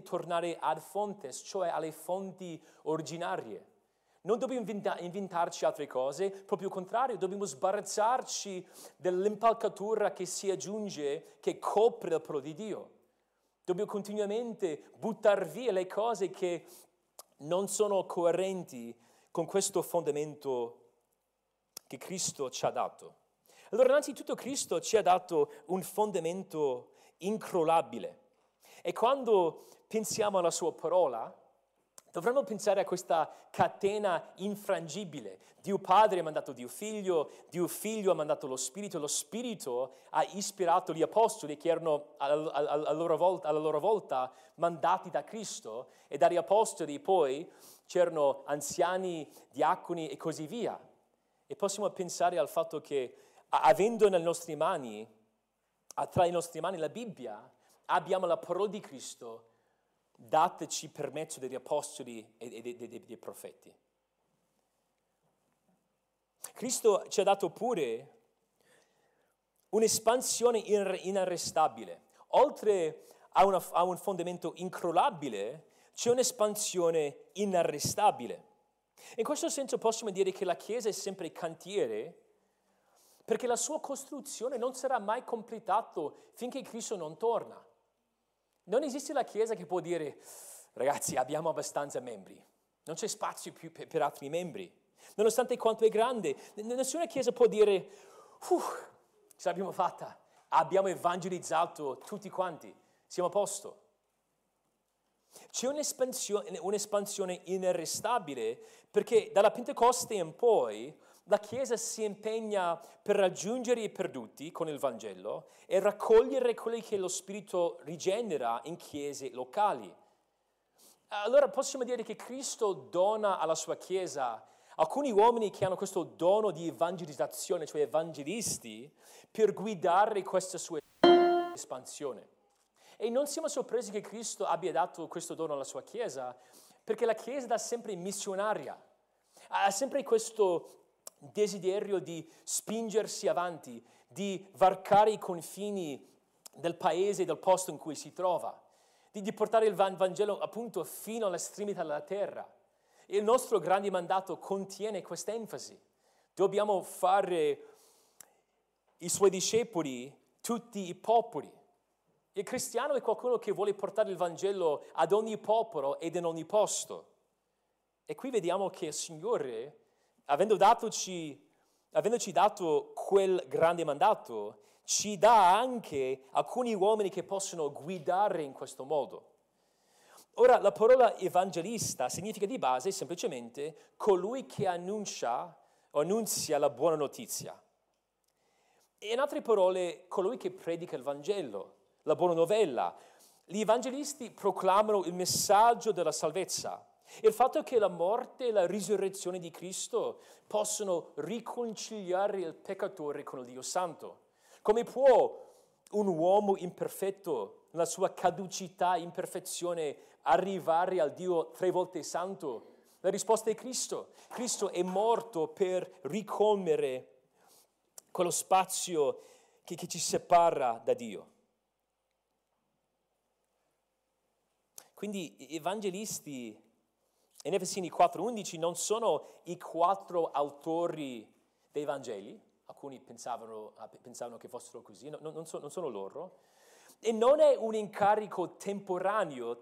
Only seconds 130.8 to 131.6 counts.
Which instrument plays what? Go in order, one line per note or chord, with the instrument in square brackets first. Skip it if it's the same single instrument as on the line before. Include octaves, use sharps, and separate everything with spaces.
[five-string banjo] F4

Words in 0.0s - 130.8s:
tornare ad fontes, cioè alle fonti originarie. Non dobbiamo inventarci altre cose, proprio il contrario, dobbiamo sbarazzarci dell'impalcatura che si aggiunge, che copre la parola di Dio. Dobbiamo continuamente buttare via le cose che non sono coerenti con questo fondamento che Cristo ci ha dato. Allora, innanzitutto Cristo ci ha dato un fondamento incrollabile. E quando pensiamo alla sua parola, Dovremmo pensare a questa catena infrangibile. Dio Padre ha mandato Dio Figlio, Dio Figlio ha mandato lo Spirito, lo Spirito ha ispirato gli Apostoli che erano alla loro volta, alla loro volta mandati da Cristo e dagli Apostoli poi c'erano anziani, diaconi e così via. E possiamo pensare al fatto che avendo nelle nostre mani, tra le nostre mani la Bibbia, abbiamo la parola di Cristo dateci per mezzo degli apostoli e dei, dei, dei profeti. Cristo ci ha dato pure un'espansione inarrestabile. Oltre a, una, a un fondamento incrollabile, c'è un'espansione inarrestabile. In questo senso possiamo dire che la Chiesa è sempre cantiere perché la sua costruzione non sarà mai completata finché Cristo non torna. Non esiste la Chiesa che può dire, ragazzi, abbiamo abbastanza membri, non c'è spazio più per, altri membri. Nonostante quanto è grande, nessuna Chiesa può dire, ce l'abbiamo fatta, abbiamo evangelizzato tutti quanti, siamo a posto. C'è un'espansione, un'espansione inarrestabile perché dalla Pentecoste in poi la Chiesa si impegna per raggiungere i perduti con il Vangelo e raccogliere quelli che lo Spirito rigenera in chiese locali. Allora possiamo dire che Cristo dona alla sua Chiesa alcuni uomini che hanno questo dono di evangelizzazione, cioè evangelisti, per guidare questa sua